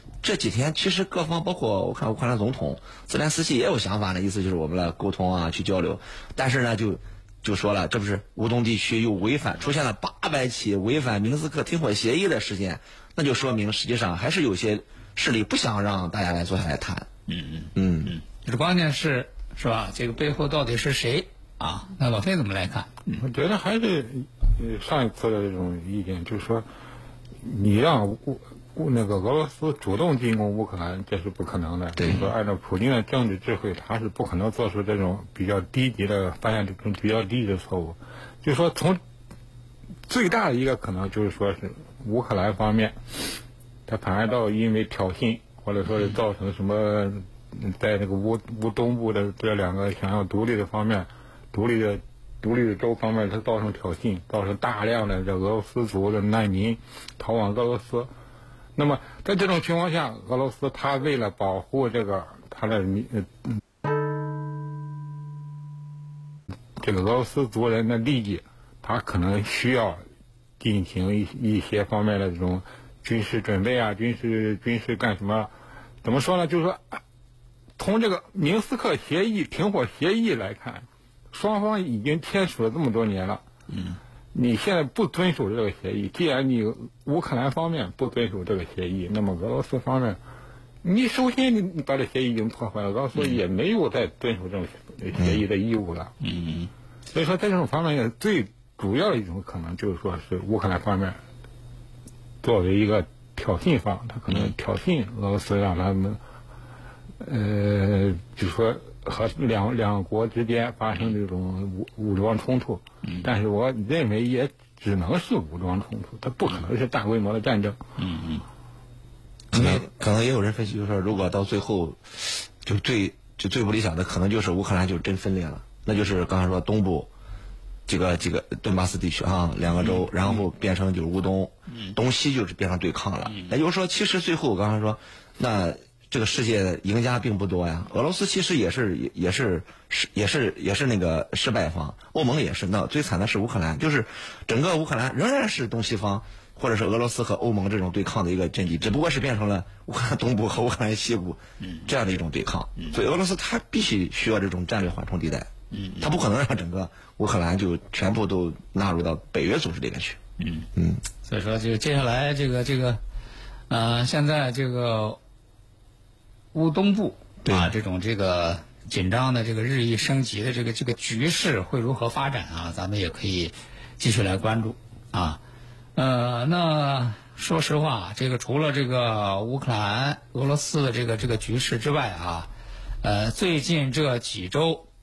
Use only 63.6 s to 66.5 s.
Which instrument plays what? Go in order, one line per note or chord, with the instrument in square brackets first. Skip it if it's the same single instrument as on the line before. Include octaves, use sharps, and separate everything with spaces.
[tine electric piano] D3 B5 G6 [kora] D#4 A4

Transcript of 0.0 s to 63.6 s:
这几天其实各方包括我看乌克兰总统泽连斯基也有想法的意思，就是我们来沟通啊，去交流。但是呢，就就说了，这不是乌东地区又违反出现了八百起违反明斯克停火协议的事件。那就说明，实际上还是有些势力不想让大家来坐下来谈。嗯嗯嗯嗯，就是关键是是吧？这个背后到底是谁啊？那老费怎么来看？我觉得还是上一次的这种意见，就是说，你让乌乌那个俄罗斯主动进攻乌克兰，这是不可能的。对。说按照普京的政治智慧，他是不可能做出这种比较低级的犯下这种比较低级的错误。就是说，从最大的一个可能就是说是。乌克兰方面，他反而倒因为挑衅，或者说是造成什么，在那个乌乌东部的这两个想要独立的方面，独立的独立的州方面，他造成挑衅，造成大量的这俄罗斯族的难民逃往俄罗斯。那么在这种情况下，俄罗斯他为了保护这个他的民